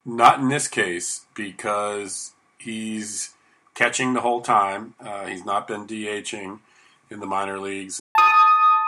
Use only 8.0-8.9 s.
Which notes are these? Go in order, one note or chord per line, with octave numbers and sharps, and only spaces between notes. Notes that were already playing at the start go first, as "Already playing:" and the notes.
A5 D#6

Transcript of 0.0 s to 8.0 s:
Not in this case, because he's catching the whole time. Uh, he's not been DHing in the minor leagues.